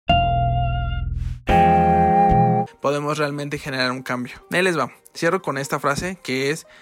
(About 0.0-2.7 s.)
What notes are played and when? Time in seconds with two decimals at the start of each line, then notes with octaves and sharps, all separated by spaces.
0.09 E1 B1 F5
1.49 E2 F3 G#3 G5
2.29 B2 E3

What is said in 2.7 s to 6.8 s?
podemos realmente generar un cambio. Ahí les va. Cierro con esta frase que es,